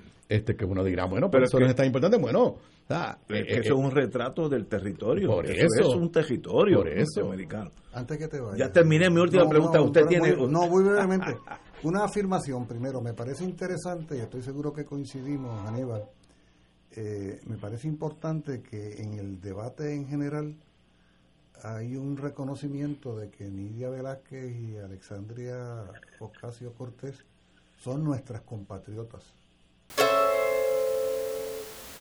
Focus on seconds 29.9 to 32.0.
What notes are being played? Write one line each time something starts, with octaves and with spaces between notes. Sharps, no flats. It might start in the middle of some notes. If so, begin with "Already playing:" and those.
C#4 A4 C5 E5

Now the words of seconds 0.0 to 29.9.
Este que uno dirá, bueno, Pero pero es eso no es tan importante, bueno, o sea, Es eh, que eh, eso es un retrato del territorio. por eso, eso. es un territorio Por eso. norteamericano. Antes que te vayas. Ya terminé mi última pregunta. Usted tiene- muy- no, muy brevemente. Una afirmación primero. Me parece interesante y estoy seguro que coincidimos, Aníbal. Eh, me parece importante que en el debate en general hay un reconocimiento de que Nidia Velázquez y Alexandria Ocasio Cortés son nuestras compatriotas